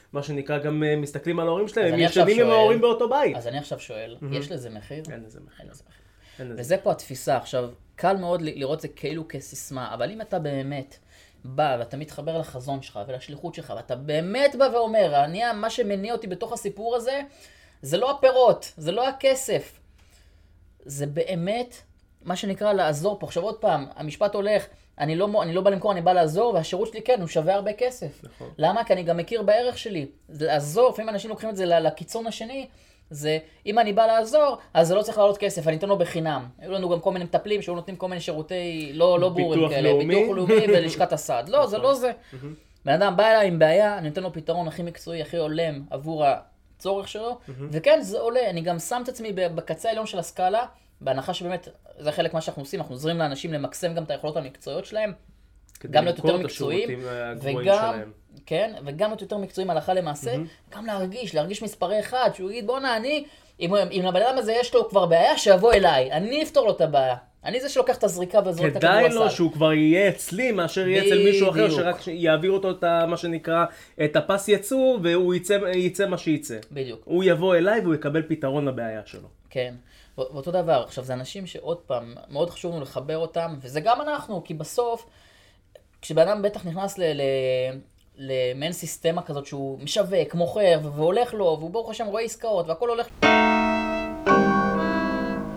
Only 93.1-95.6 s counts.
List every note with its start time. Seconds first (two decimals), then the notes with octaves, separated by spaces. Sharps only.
93.23 A3 D#4 F#4 E5 F5
94.27 G#1 G3 G5 C#6 F#6
94.77 E4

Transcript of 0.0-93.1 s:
מה שנקרא, גם uh, מסתכלים על ההורים שלהם, הם ישנים עם ההורים באותו בית. אז אני עכשיו שואל, mm-hmm. יש לזה מחיר? אין לזה מחיר. אין לזה מחיר. וזה פה התפיסה. עכשיו, קל מאוד לראות זה כאילו כסיסמה, אבל אם אתה באמת... בא ואתה מתחבר לחזון שלך ולשליחות שלך, ואתה באמת בא ואומר, אני, מה שמניע אותי בתוך הסיפור הזה, זה לא הפירות, זה לא הכסף. זה באמת מה שנקרא לעזור פה. עכשיו עוד פעם, המשפט הולך, אני לא, אני לא בא למכור, אני בא לעזור, והשירות שלי כן, הוא שווה הרבה כסף. נכון. למה? כי אני גם מכיר בערך שלי. לעזור, לפעמים אנשים לוקחים את זה לקיצון השני, זה, אם אני בא לעזור, אז זה לא צריך לעלות כסף, אני אתן לו בחינם. היו לנו גם כל מיני מטפלים שהיו נותנים כל מיני שירותי לא, לא ברורים כאלה. לאומי. ביטוח לאומי ולשכת הסעד. לא, זה לא זה. בן אדם בא אליי עם בעיה, אני נותן לו פתרון הכי מקצועי, הכי הולם עבור הצורך שלו, וכן, זה עולה. אני גם שם את עצמי בקצה העליון של הסקאלה, בהנחה שבאמת, זה חלק מה שאנחנו עושים, אנחנו עוזרים לאנשים למקסם גם את היכולות המקצועיות שלהם. גם להיות יותר מקצועיים, וגם, כן, וגם להיות יותר מקצועיים הלכה למעשה, mm-hmm. גם להרגיש, להרגיש מספרי אחד, שהוא יגיד בואנה אני, אם, אם לבן אדם הזה יש לו כבר בעיה, שיבוא אליי, אני אפתור לו את הבעיה. אני זה שלוקח את הזריקה וזורק את הכדור הסל. כדאי לו שהוא כבר יהיה אצלי מאשר יהיה אצל מישהו אחר שרק יעביר אותו את מה שנקרא את הפס יצור והוא יצא, יצא מה שיצא. בדיוק. הוא יבוא אליי והוא יקבל פתרון לבעיה שלו. כן. ואותו דבר, עכשיו זה אנשים שעוד פעם, מאוד חשוב לנו לחבר אותם, וזה גם אנחנו, כי בסוף, כשבן אדם בטח נכנס ל... ל... למעין סיסטמה כזאת שהוא משווק, מוכר, והולך לו, והוא ברוך השם רואה עסקאות, והכל הולך